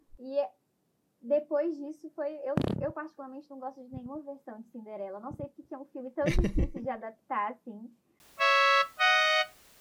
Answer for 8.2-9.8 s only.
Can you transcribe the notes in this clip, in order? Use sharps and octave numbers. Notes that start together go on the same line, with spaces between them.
C#5 E5
D#5 F#5